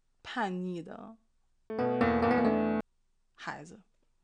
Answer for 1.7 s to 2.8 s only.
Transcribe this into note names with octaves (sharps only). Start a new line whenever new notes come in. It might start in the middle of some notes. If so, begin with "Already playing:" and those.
Already playing: A3
B2 B3
E2 A#3
E2 A#3
B3
A#3
A3 D4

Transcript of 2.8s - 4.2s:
孩子。